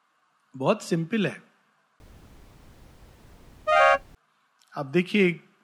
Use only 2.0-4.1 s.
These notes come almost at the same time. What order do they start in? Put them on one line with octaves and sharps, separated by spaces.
D#5 F5 G5 C#5